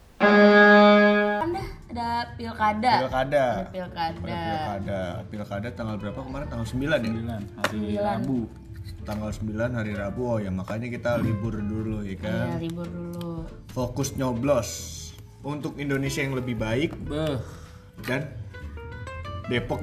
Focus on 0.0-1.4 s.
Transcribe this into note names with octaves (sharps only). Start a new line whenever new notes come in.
G#3